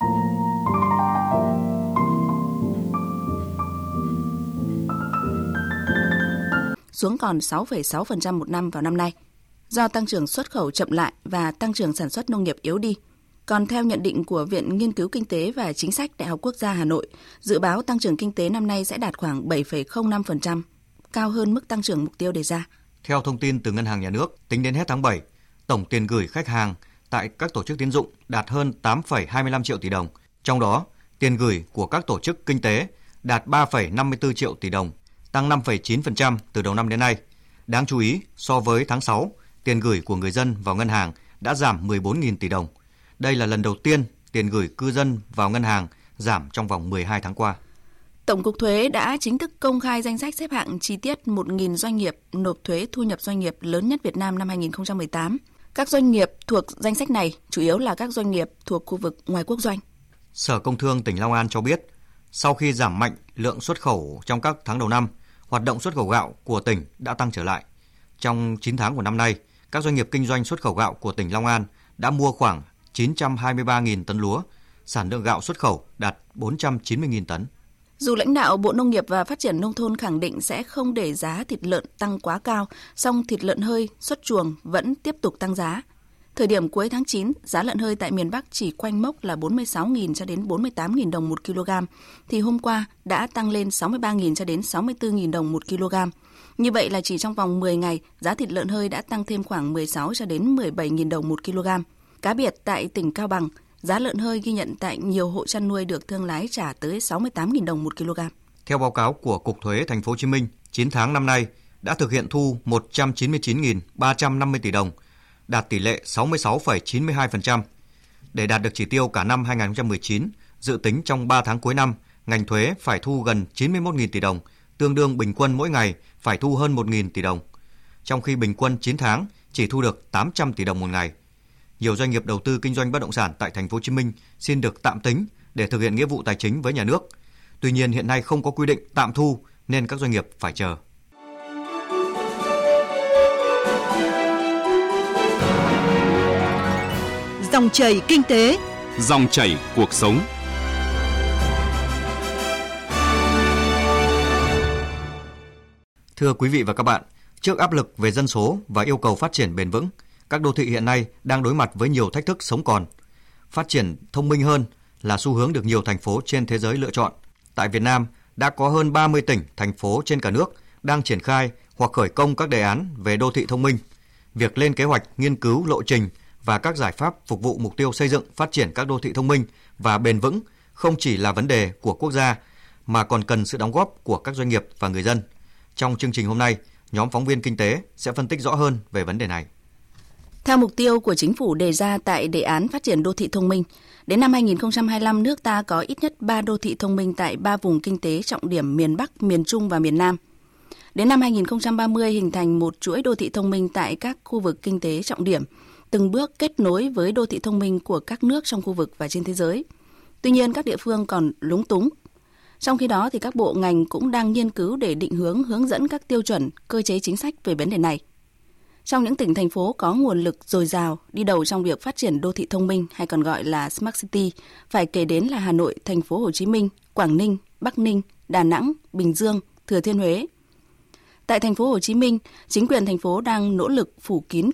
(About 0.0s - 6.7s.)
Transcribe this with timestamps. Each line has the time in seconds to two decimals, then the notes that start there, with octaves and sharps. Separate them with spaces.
0.01 A2 F3 A#3 A#5
0.66 G2 D3 G3 C6
0.74 D6
0.82 C6
0.91 A#5
0.99 G5
1.15 G5
1.31 G2 F3 A#3 E5
1.96 C3 E3 G3 A#3 C6
2.29 C6
2.61 G2 F3 A3 C4
2.94 D6
3.27 F2 D3 G3
3.59 D6
3.92 E2 E3 G3 A#3
4.56 A2 E3 A3 C4
4.89 E6
5.01 F6
5.13 E6
5.22 F2 E3 G3 A#3
5.55 G6
5.71 A6
5.87 G2 F3 A3 C4 G6
5.95 A6
6.03 G6
6.11 A6
6.20 G6
6.52 D3 A3 C4 F6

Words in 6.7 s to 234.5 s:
xuống còn 6,6% một năm vào năm nay do tăng trưởng xuất khẩu chậm lại và tăng trưởng sản xuất nông nghiệp yếu đi. Còn theo nhận định của Viện Nghiên cứu Kinh tế và Chính sách Đại học Quốc gia Hà Nội, dự báo tăng trưởng kinh tế năm nay sẽ đạt khoảng 7,05%, cao hơn mức tăng trưởng mục tiêu đề ra. Theo thông tin từ Ngân hàng Nhà nước, tính đến hết tháng 7, tổng tiền gửi khách hàng tại các tổ chức tín dụng đạt hơn 8,25 triệu tỷ đồng. Trong đó, tiền gửi của các tổ chức kinh tế đạt 3,54 triệu tỷ đồng, tăng 5,9% từ đầu năm đến nay. Đáng chú ý, so với tháng 6, tiền gửi của người dân vào ngân hàng đã giảm 14.000 tỷ đồng. Đây là lần đầu tiên tiền gửi cư dân vào ngân hàng giảm trong vòng 12 tháng qua. Tổng cục Thuế đã chính thức công khai danh sách xếp hạng chi tiết 1.000 doanh nghiệp nộp thuế thu nhập doanh nghiệp lớn nhất Việt Nam năm 2018. Các doanh nghiệp thuộc danh sách này chủ yếu là các doanh nghiệp thuộc khu vực ngoài quốc doanh. Sở Công Thương tỉnh Long An cho biết, sau khi giảm mạnh lượng xuất khẩu trong các tháng đầu năm, hoạt động xuất khẩu gạo của tỉnh đã tăng trở lại. Trong 9 tháng của năm nay, các doanh nghiệp kinh doanh xuất khẩu gạo của tỉnh Long An đã mua khoảng 923.000 tấn lúa, sản lượng gạo xuất khẩu đạt 490.000 tấn. Dù lãnh đạo Bộ Nông nghiệp và Phát triển Nông thôn khẳng định sẽ không để giá thịt lợn tăng quá cao, song thịt lợn hơi xuất chuồng vẫn tiếp tục tăng giá. Thời điểm cuối tháng 9, giá lợn hơi tại miền Bắc chỉ quanh mốc là 46.000 cho đến 48.000 đồng 1 kg, thì hôm qua đã tăng lên 63.000 cho đến 64.000 đồng 1 kg. Như vậy là chỉ trong vòng 10 ngày, giá thịt lợn hơi đã tăng thêm khoảng 16 cho đến 17.000 đồng 1 kg. Cá biệt tại tỉnh Cao Bằng, giá lợn hơi ghi nhận tại nhiều hộ chăn nuôi được thương lái trả tới 68.000 đồng 1 kg. Theo báo cáo của Cục Thuế Thành phố Hồ Chí Minh, 9 tháng năm nay đã thực hiện thu 199.350 tỷ đồng, đạt tỷ lệ 66,92%. Để đạt được chỉ tiêu cả năm 2019, dự tính trong 3 tháng cuối năm, ngành thuế phải thu gần 91.000 tỷ đồng, tương đương bình quân mỗi ngày phải thu hơn 1.000 tỷ đồng, trong khi bình quân 9 tháng chỉ thu được 800 tỷ đồng một ngày. Nhiều doanh nghiệp đầu tư kinh doanh bất động sản tại thành phố Hồ Chí Minh xin được tạm tính để thực hiện nghĩa vụ tài chính với nhà nước. Tuy nhiên hiện nay không có quy định tạm thu nên các doanh nghiệp phải chờ. Dòng chảy kinh tế, dòng chảy cuộc sống. Thưa quý vị và các bạn, trước áp lực về dân số và yêu cầu phát triển bền vững, các đô thị hiện nay đang đối mặt với nhiều thách thức sống còn. Phát triển thông minh hơn là xu hướng được nhiều thành phố trên thế giới lựa chọn. Tại Việt Nam, đã có hơn 30 tỉnh, thành phố trên cả nước đang triển khai hoặc khởi công các đề án về đô thị thông minh. Việc lên kế hoạch, nghiên cứu lộ trình và các giải pháp phục vụ mục tiêu xây dựng phát triển các đô thị thông minh và bền vững không chỉ là vấn đề của quốc gia mà còn cần sự đóng góp của các doanh nghiệp và người dân. Trong chương trình hôm nay, nhóm phóng viên kinh tế sẽ phân tích rõ hơn về vấn đề này. Theo mục tiêu của chính phủ đề ra tại đề án phát triển đô thị thông minh, đến năm 2025 nước ta có ít nhất 3 đô thị thông minh tại 3 vùng kinh tế trọng điểm miền Bắc, miền Trung và miền Nam. Đến năm 2030 hình thành một chuỗi đô thị thông minh tại các khu vực kinh tế trọng điểm, từng bước kết nối với đô thị thông minh của các nước trong khu vực và trên thế giới. Tuy nhiên các địa phương còn lúng túng trong khi đó thì các bộ ngành cũng đang nghiên cứu để định hướng hướng dẫn các tiêu chuẩn, cơ chế chính sách về vấn đề này. Trong những tỉnh thành phố có nguồn lực dồi dào đi đầu trong việc phát triển đô thị thông minh hay còn gọi là Smart City, phải kể đến là Hà Nội, thành phố Hồ Chí Minh, Quảng Ninh, Bắc Ninh, Đà Nẵng, Bình Dương, Thừa Thiên Huế. Tại thành phố Hồ Chí Minh, chính quyền thành phố đang nỗ lực phủ kín